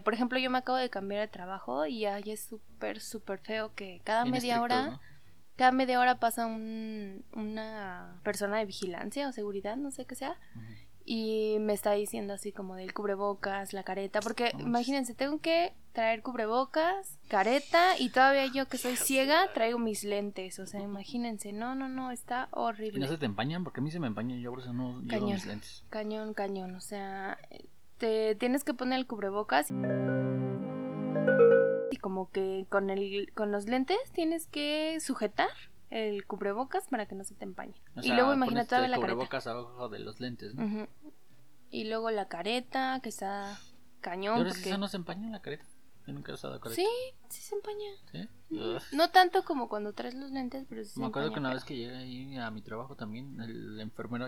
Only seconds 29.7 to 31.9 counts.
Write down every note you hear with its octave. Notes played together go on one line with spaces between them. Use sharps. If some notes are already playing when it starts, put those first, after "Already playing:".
Already playing: C3 G3 C4
D#5
D5
C5
D#3 G#3 C4
D5
C5
A#4
C5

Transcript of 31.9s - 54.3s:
y como que con el con los lentes tienes que sujetar el cubrebocas para que no se te empañe. O y luego imagínate todavía la careta. cubrebocas abajo de los lentes, ¿no? Y luego la careta que está ¿Y cañón sí porque eso no se empaña la careta? Yo nunca he usado careta. Sí, sí se empaña. No tanto como cuando traes los lentes, pero sí se Me acuerdo empaña que una vez que llegué ahí a mi trabajo también, el enfermero